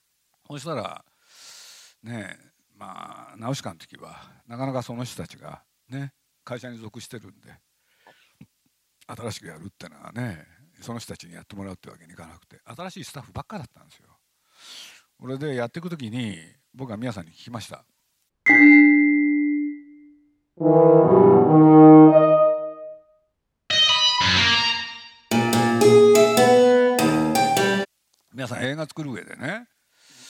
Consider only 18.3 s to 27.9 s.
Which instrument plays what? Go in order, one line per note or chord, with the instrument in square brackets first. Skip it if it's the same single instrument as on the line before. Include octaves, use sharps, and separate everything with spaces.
[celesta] D4 B6 C7
[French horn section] D#3 E3
G2 B2 E3 F#3
D#3
D#5
[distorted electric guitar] D#5
B5
F#2
A#3
A#5
[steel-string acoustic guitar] A#2
A#2
G#4
E5
B3
D#2
G5
G3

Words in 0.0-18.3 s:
そしたらねまあナウシカの時はなかなかその人たちがね会社に属してるんで新しくやるってのはねその人たちにやってもらうってわけにいかなくて新しいスタッフばっかだったんですよ。それでやっていく時に僕は皆さんに聞きました